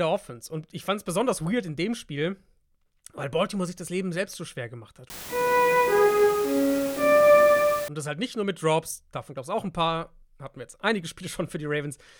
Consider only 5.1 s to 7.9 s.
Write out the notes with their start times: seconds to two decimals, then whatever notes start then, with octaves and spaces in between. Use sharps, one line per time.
5.32 B4
5.91 G#4
6.45 C#4
7.00 D5